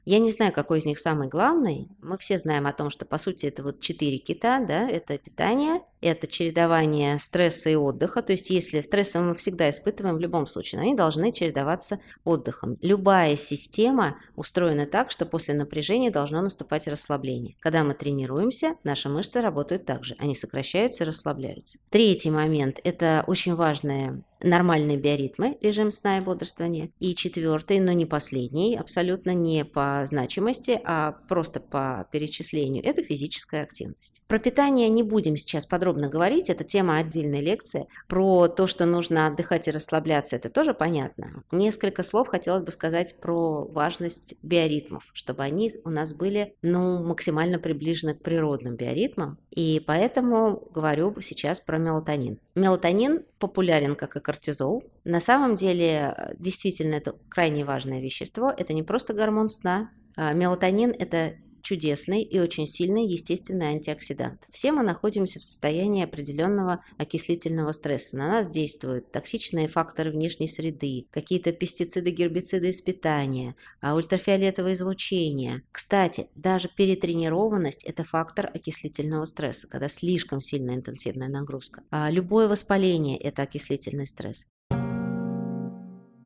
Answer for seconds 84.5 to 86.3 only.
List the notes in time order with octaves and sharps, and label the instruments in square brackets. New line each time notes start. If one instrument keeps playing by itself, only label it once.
[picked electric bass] C3 F#3 A#3